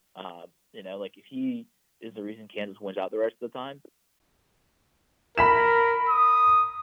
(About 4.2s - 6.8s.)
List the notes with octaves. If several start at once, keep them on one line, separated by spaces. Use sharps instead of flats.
A#4 B5 B6 E7
D#6